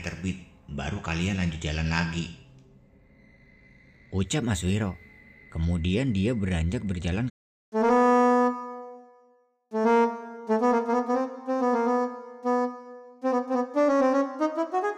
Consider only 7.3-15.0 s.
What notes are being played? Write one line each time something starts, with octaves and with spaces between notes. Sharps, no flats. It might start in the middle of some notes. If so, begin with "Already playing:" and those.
A3
A#3
B3
A3
A#3
A3
B3
A#3
A#3
B3
B3
C4
C4
B3
A#3
B3
B3
C4
B3
C4
B3
D4
C#4
C4
C#4
D#4
E4
F#4
G#4